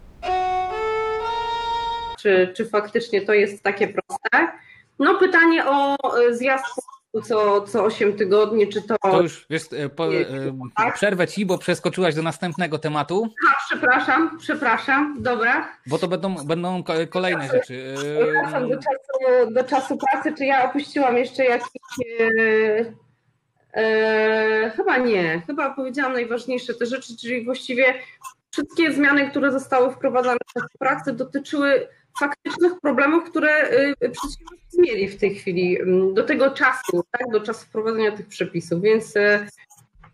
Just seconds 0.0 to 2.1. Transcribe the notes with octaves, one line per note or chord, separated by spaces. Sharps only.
F#4
A4
A#4